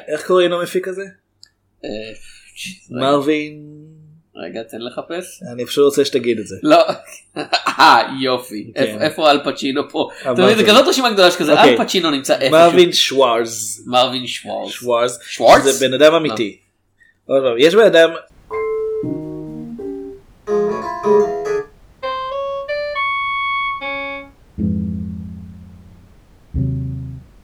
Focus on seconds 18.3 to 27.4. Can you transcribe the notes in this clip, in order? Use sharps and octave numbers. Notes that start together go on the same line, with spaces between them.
A4 C6 C7
D#3 F#4
F#4
A#3
C#4 G4
F3 G#3
D2 B2 C#4
E4 F4
A2 C#3 G3 G#3
E2 F5
D3 D4 G#4 E5
C5
C#5
D5
C#6
C#4
F2 G#2 E3
D#2 C3 F#3